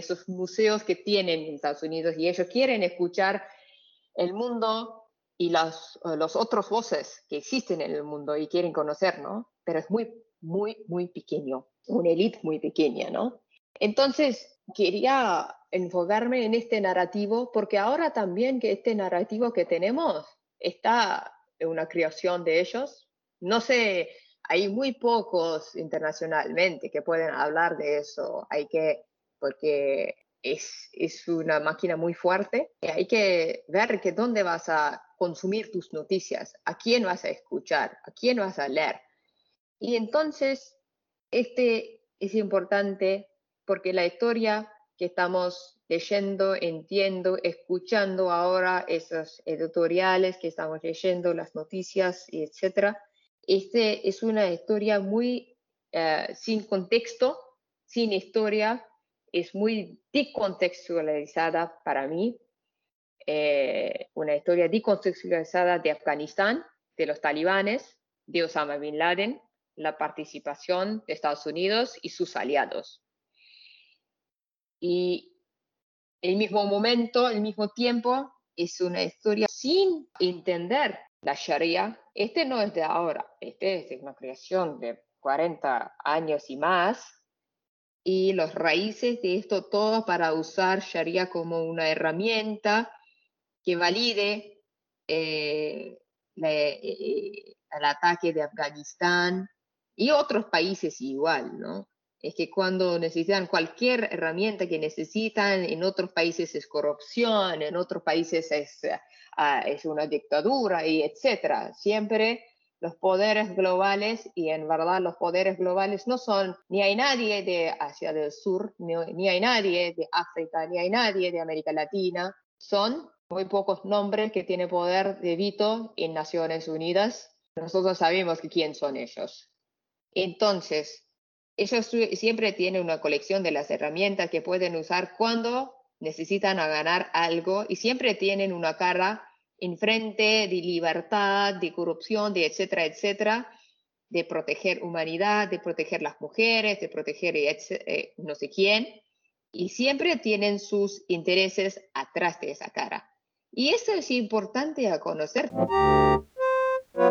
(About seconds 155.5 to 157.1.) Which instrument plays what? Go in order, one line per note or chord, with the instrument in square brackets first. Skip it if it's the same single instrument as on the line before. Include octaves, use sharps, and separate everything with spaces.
[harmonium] A2 F3 F#3 A3 C4
D2 G4 A#5
C5
F#3 B3 F4 B4 C#5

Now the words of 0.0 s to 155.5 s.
esos museos que tienen en Estados Unidos y ellos quieren escuchar el mundo y las los otros voces que existen en el mundo y quieren conocer, ¿no? Pero es muy, muy, muy pequeño una élite muy pequeña, ¿no? Entonces, quería enfocarme en este narrativo porque ahora también que este narrativo que tenemos está en una creación de ellos. No sé, hay muy pocos internacionalmente que pueden hablar de eso. Hay que, porque es, es una máquina muy fuerte. Hay que ver que dónde vas a consumir tus noticias, a quién vas a escuchar, a quién vas a leer. Y entonces este es importante porque la historia que estamos leyendo, entiendo, escuchando ahora, esos editoriales que estamos leyendo, las noticias, etcétera, este es una historia muy eh, sin contexto, sin historia, es muy decontextualizada para mí, eh, una historia decontextualizada de Afganistán, de los talibanes, de Osama Bin Laden, la participación de Estados Unidos y sus aliados. Y el mismo momento, el mismo tiempo, es una historia sin entender la Sharia. Este no es de ahora, este es una creación de 40 años y más. Y los raíces de esto todo para usar Sharia como una herramienta que valide eh, eh, el ataque de Afganistán, y otros países igual, ¿no? Es que cuando necesitan cualquier herramienta que necesitan, en otros países es corrupción, en otros países es, ah, es una dictadura y etcétera. Siempre los poderes globales, y en verdad los poderes globales no son, ni hay nadie de Asia del Sur, ni, ni hay nadie de África, ni hay nadie de América Latina, son muy pocos nombres que tienen poder de veto en Naciones Unidas. Nosotros sabemos quién son ellos. Entonces, ellos siempre tienen una colección de las herramientas que pueden usar cuando necesitan ganar algo y siempre tienen una cara enfrente de libertad, de corrupción, de etcétera, etcétera, de proteger humanidad, de proteger las mujeres, de proteger eh, no sé quién, y siempre tienen sus intereses atrás de esa cara. Y eso es importante a conocer